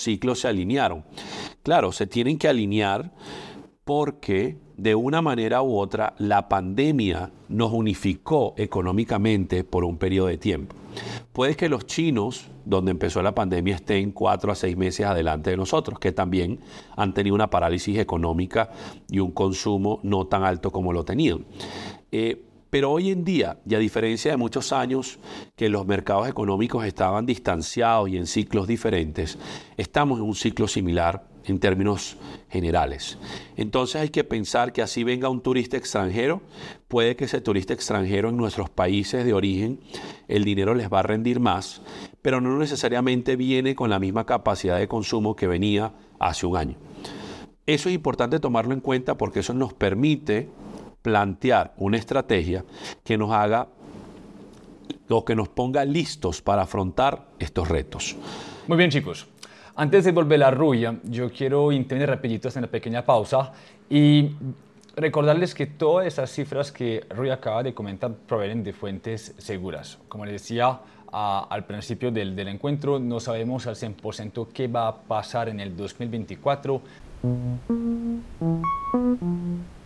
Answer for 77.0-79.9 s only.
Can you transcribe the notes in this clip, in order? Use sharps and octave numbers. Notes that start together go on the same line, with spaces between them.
B2
A#3
E3
C#6
B3
F3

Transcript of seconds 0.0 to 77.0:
ciclos se alinearon. Claro, se tienen que alinear porque de una manera u otra la pandemia nos unificó económicamente por un periodo de tiempo. Puede que los chinos, donde empezó la pandemia, estén cuatro a seis meses adelante de nosotros, que también han tenido una parálisis económica y un consumo no tan alto como lo tenían. Eh, pero hoy en día, y a diferencia de muchos años que los mercados económicos estaban distanciados y en ciclos diferentes, estamos en un ciclo similar en términos generales. Entonces hay que pensar que así venga un turista extranjero, puede que ese turista extranjero en nuestros países de origen, el dinero les va a rendir más, pero no necesariamente viene con la misma capacidad de consumo que venía hace un año. Eso es importante tomarlo en cuenta porque eso nos permite plantear una estrategia que nos haga o que nos ponga listos para afrontar estos retos. Muy bien chicos, antes de volver a la ruya, yo quiero intervenir rapidito en una pequeña pausa y recordarles que todas esas cifras que Rui acaba de comentar provienen de fuentes seguras. Como les decía al principio del, del, encuentro, no sabemos al 100% qué va a pasar en el 2024,